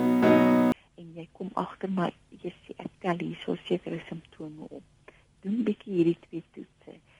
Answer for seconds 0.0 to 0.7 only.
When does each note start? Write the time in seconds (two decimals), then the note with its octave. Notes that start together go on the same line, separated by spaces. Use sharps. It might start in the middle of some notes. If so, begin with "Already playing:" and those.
Already playing: B2 F#3 B3 D#4
0.22 B2 F#3 B3 D#4